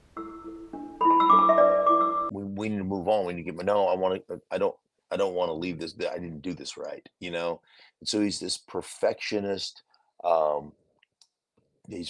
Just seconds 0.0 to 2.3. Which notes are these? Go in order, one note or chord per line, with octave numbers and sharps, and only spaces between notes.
E4 A4 E6
E4 A4
D4 A4
E4 A4 B5
A5
E6
D4 A4 D6
A5
E5
D4 B4 D5
E4 A4 D6
E6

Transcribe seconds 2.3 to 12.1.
we, we need to move on. We need to get, no, I want to, I don't, I don't want to leave this. I didn't do this right, you know? And so he's this perfectionist. Um, he's